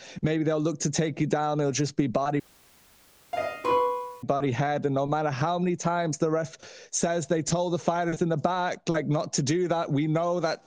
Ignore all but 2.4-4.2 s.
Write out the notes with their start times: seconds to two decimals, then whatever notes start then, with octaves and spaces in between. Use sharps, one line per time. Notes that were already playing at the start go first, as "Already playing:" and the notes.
3.33 D#5 F5
3.65 B4 C6 C#6